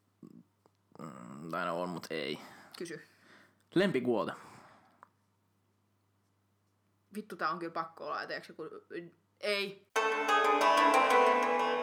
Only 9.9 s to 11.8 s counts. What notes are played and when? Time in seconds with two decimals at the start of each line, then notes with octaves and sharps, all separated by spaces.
9.96 A3 A4
10.12 D3
10.28 A3 G#4
10.44 D3
10.61 A3 E4
10.77 D3 E4
10.94 A3 C4
11.10 A3 B3
11.26 E3
11.43 E3
11.59 A3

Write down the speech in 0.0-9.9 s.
Mm, Tai no on, mutta ei. Kysy. Lempikuote. Vittu, tää on kyllä pakko olla, tiedätkö, kun... Ei,